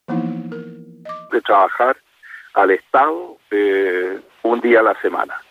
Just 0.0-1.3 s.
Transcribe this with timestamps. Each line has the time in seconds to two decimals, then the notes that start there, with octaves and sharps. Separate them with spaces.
0.08 E3 F3 A#3 B3 D#4 E4
0.52 A#4
1.05 D#5 D6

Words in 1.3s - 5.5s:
de trabajar al Estado eh, un día a la semana,